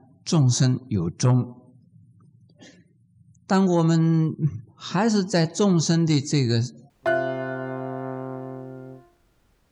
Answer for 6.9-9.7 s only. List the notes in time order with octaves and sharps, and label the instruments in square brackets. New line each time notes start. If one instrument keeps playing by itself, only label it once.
[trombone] C3 [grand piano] F4 F#6 [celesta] E5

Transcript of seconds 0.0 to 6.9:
众生有终。当我们还是在众生的这个